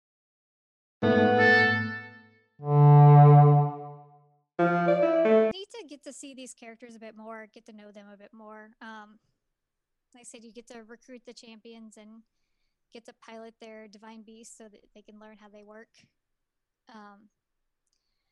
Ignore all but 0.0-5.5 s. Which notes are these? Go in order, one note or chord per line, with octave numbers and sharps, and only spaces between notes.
G#2 A3 B3
A4
D3
F3
D5
E4
A3